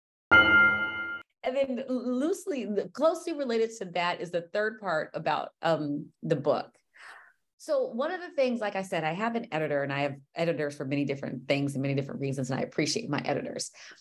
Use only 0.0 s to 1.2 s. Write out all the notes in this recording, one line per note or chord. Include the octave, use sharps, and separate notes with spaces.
F6 C7 F#7